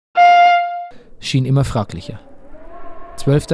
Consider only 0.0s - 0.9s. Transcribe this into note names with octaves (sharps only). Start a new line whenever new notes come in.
F5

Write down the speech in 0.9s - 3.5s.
schien immer fraglicher. 12.